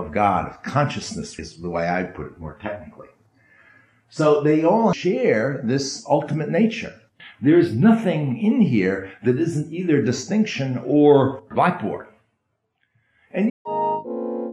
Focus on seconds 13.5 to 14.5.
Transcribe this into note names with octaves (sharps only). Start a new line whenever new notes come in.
G#1 A#3 G#4 D#5 A#5
A#3 C4 C#4 F4 A4 B4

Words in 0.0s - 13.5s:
of God, of consciousness is the way I'd put it more technically. So they all share this ultimate nature. There's nothing in here that isn't either distinction or blackboard. And